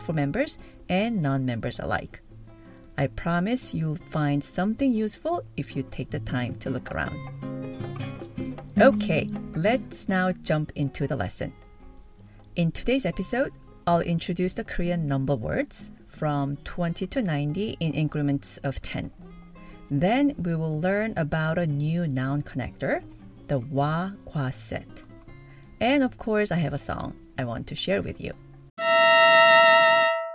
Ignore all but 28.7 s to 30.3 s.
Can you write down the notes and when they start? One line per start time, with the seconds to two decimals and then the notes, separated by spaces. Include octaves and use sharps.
28.83 E5 A#5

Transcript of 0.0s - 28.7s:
for members and non members alike. I promise you'll find something useful if you take the time to look around. Okay, let's now jump into the lesson. In today's episode, I'll introduce the Korean number words from 20 to 90 in increments of 10. Then we will learn about a new noun connector, the wa kwa set. And of course, I have a song I want to share with you.